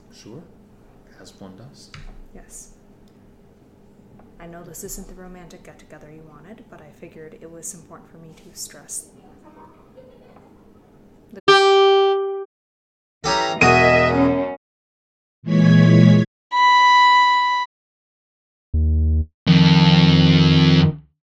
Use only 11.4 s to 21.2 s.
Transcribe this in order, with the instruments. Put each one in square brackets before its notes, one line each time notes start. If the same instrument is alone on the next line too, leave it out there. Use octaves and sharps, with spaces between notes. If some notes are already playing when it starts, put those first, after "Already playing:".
[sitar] G4
[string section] E3 A#5 [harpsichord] C#4 G4 A4
[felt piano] E1 D#7 [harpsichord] F#4 G#4 A#4 [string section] D#5 E5
[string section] F#2 C#4
[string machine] A#2 E3 G#3 C#5 G#6 B6
[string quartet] B5
[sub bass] D#2
[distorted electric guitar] F2 [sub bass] D#3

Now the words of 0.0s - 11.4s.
Sure. As one does. Yes. I know this isn't the romantic get together you wanted, but I figured it was important for me to stress the